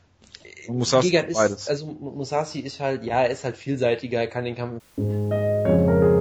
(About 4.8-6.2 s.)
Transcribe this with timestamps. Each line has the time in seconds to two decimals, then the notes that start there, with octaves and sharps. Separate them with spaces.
4.97 G#2 G#3
5.31 D#5
5.65 F2 C#3 F3 G#3 C#5
5.88 A#4
6.02 G#4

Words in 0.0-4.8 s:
Und beides. ist, also Musasi ist halt, ja, er ist halt vielseitiger, er kann den Kampf im